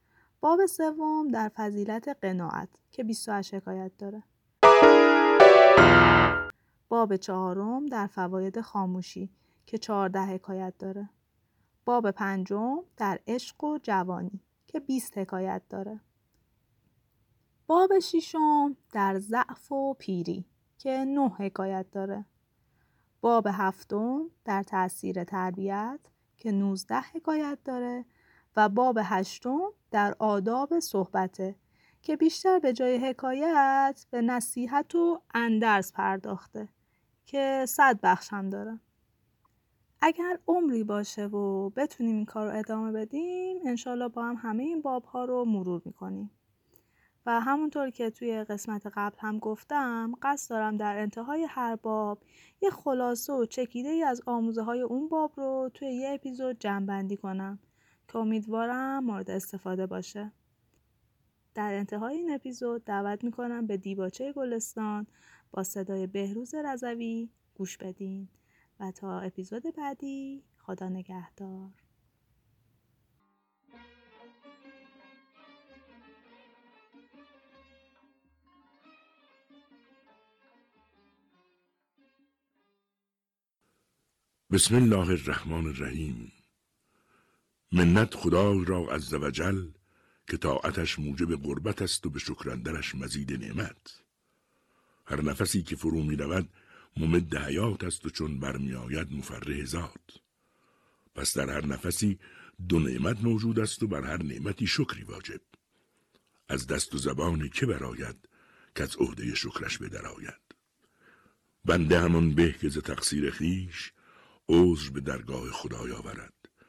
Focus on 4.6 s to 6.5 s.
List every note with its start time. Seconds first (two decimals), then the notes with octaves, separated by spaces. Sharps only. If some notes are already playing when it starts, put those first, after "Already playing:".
4.63 G#4 B4 E5 G#5 A#5 D6
4.82 D4 E4 G#4 A#4
5.40 F#4 G4 B4 C#5 D5 E5
5.77 B1 E2 F4 F6